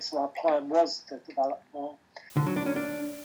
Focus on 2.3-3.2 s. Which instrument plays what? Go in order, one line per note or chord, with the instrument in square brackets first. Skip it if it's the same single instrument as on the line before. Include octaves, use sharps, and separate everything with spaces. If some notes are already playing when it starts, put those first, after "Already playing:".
[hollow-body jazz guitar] D3
F#3
D4
C#4
D4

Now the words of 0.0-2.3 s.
So our plan was to develop more.